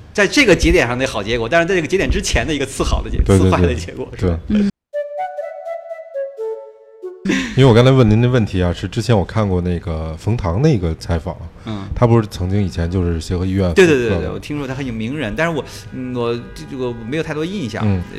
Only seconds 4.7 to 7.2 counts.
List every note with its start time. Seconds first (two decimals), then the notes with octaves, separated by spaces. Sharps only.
4.93 D5
5.18 F#5
5.37 D5
5.42 E5
5.65 E5
5.90 E5
6.14 C#5
6.38 A4
7.02 F#4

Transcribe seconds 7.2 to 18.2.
因为我刚才问您的问题啊，是之前我看过那个冯唐那个采访，嗯。他不是曾经以前就是协和医院对对对对我听说他很有名人，但是我嗯我这这个没有太多印象，嗯